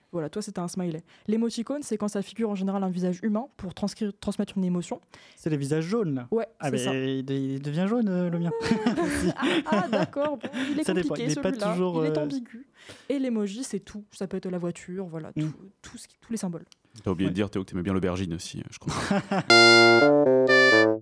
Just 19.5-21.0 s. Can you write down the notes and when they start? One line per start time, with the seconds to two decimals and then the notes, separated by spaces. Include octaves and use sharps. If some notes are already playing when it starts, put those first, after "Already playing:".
Already playing: A#2 F5
20.01 D3
20.25 C3
20.48 C3 D5
20.71 A2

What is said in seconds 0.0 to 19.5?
Voilà, toi c'était un smiley. L'émoticône, c'est quand ça figure en général un visage humain pour transcrire, transmettre une émotion. C'est les visages jaunes là. Ouais, Ah, c'est ça. il, il devient jaune euh, le mien. Ah, ah, d'accord, bon, il est Ça dépend, compliqué il est pas toujours, il est euh, ambigu. Et l'emoji, c'est tout. Ça peut être la voiture, voilà, tout, tout ce qui- tous les symboles. T'as oublié de dire, Théo, que t'aimais bien l'aubergine aussi, euh, je crois.